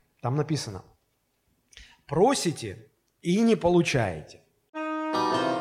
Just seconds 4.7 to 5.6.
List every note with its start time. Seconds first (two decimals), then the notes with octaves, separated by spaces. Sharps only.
4.74 D#4
5.13 B2 G3 D6
5.31 E2 C3 D#3 F4 C5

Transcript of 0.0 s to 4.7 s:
Там написано, «Просите и не получаете,